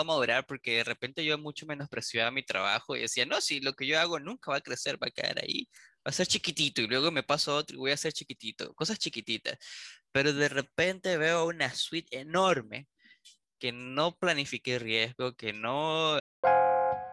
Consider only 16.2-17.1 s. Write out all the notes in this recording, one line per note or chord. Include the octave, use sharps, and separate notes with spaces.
C5 F5 F#5 G#5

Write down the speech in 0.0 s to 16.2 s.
madurar porque de repente yo mucho menospreciaba mi trabajo y decía, no, si lo que yo hago nunca va a crecer, va a quedar ahí, va a ser chiquitito y luego me paso a otro y voy a ser chiquitito, cosas chiquititas. Pero de repente veo una suite enorme que no planifiqué riesgo, que no,